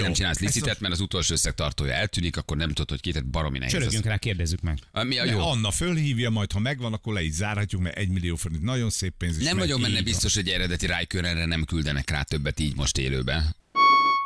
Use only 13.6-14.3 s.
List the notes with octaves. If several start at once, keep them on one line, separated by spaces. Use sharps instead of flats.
C#6